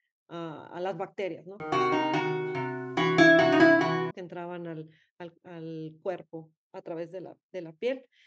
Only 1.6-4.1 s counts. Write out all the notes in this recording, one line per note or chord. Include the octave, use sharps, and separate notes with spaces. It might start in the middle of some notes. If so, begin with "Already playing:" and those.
Already playing: D#3
C3 F#4
D#4
D#3 F#4
C3
E3 F#4
E4
C3 F#4
D#4
E4
E3 F#4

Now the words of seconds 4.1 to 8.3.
Que entraban al, al, cuerpo a través de la, de la piel.